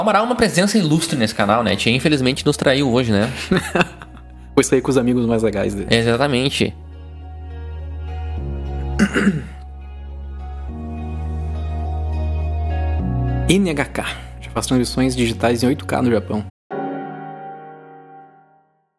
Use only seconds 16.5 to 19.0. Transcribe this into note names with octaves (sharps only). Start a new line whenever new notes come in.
D#3 G3 G#3 C#4 F#4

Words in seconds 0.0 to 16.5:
O Amaral é uma presença ilustre nesse canal, né? Tia, infelizmente nos traiu hoje, né? Foi sair com os amigos mais legais dele. Exatamente. NHK. Já faz transmissões digitais em 8K no Japão.